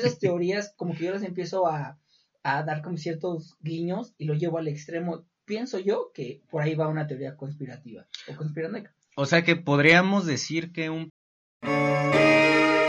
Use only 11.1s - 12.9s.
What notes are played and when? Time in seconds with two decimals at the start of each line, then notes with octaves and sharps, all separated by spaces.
11.63 D3 C#5
12.12 D#4 G#4 A#4